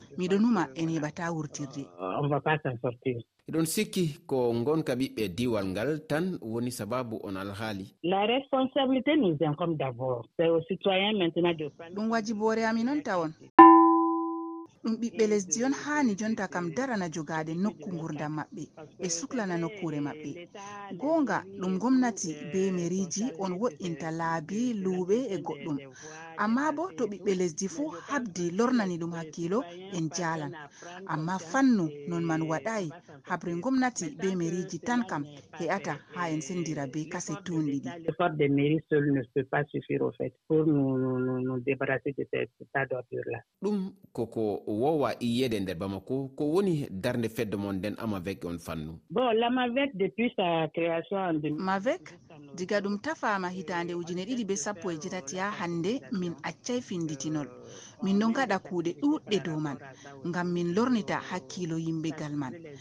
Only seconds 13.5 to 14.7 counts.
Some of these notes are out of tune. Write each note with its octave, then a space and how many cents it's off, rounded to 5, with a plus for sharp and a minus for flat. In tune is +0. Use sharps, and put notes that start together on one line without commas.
E4 +0 G5 +0 B5 +30